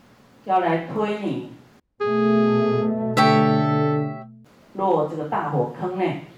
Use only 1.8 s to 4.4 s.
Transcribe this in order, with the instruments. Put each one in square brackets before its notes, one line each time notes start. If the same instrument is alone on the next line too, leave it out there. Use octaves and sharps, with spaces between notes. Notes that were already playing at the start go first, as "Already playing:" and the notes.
[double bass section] B2 A3 [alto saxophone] G#4
[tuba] D3 [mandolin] G4 C#5 E5 [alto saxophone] A4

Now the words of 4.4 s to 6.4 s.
落这个大火坑呢，